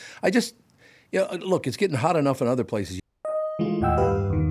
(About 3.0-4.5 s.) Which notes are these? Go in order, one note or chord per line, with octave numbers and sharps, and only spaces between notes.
D#5
E3 G#3 A3 F4
D#2 A2 D#5 F#5 G5 E6
G2 G3 G4 B4 F5
E2 D#3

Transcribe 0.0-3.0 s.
I just. Yeah, uh, look, it's getting hot enough in other places.